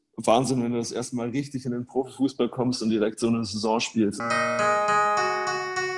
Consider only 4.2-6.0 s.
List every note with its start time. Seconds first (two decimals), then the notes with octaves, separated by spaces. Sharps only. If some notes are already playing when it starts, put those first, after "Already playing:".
Already playing: A#2
4.30 D#4
4.59 G#3
4.88 G#3
5.17 F#4
5.47 F#4
5.76 F#4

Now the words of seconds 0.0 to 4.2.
Wahnsinn, wenn du das erste Mal richtig in den Profifußball kommst und direkt so eine Saison spielst.